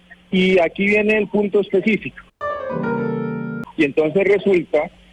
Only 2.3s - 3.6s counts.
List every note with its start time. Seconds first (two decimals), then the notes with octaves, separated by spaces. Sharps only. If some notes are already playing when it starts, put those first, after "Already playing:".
2.41 D5
2.50 C#5
2.60 C5
2.69 C#3 E3 G3 A#3 B4
2.83 A#4
2.98 A4